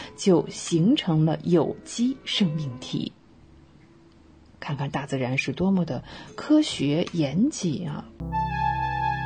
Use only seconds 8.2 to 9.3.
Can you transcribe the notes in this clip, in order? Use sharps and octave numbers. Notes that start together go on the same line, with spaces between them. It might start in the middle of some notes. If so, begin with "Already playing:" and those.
Already playing: C2 C3 E3
A5
G#5
A5
A5
G#5